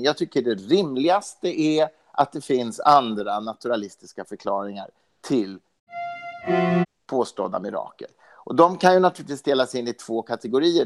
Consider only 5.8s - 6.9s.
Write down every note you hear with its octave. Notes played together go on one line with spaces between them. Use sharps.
F5
F3 F4 F#4 E5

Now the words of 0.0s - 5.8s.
Jag tycker det rimligaste är att det finns andra naturalistiska förklaringar till